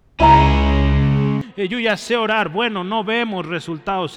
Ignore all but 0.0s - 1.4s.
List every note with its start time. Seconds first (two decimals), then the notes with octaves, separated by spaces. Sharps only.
0.20 C#2 C#3 G#3 C#4 E4 E5 A#5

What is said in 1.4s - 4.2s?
eh, yo ya sé orar. Bueno, no vemos resultados